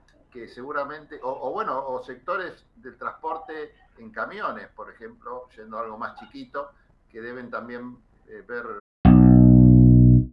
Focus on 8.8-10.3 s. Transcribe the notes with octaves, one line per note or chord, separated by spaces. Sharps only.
B1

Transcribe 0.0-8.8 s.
que seguramente, o, o bueno, o sectores del transporte en camiones, por ejemplo, yendo a algo más chiquito, que deben también eh, ver